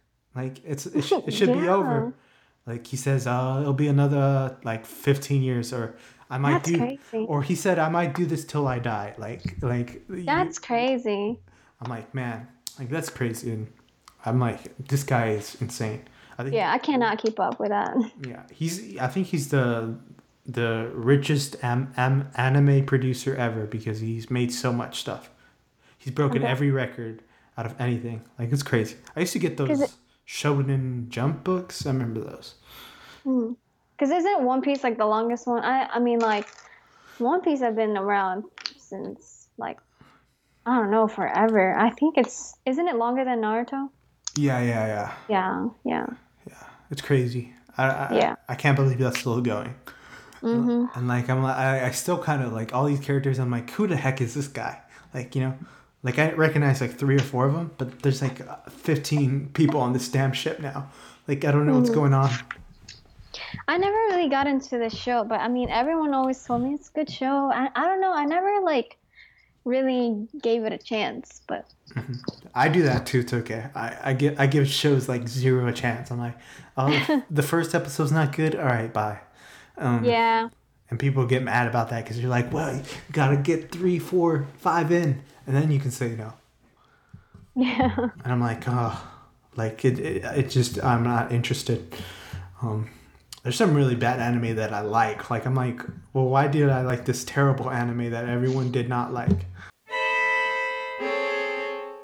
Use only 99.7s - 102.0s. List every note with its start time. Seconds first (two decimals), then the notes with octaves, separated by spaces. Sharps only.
99.91 A4 C5 D#5 B5
101.00 C4 G#4 A4 C#5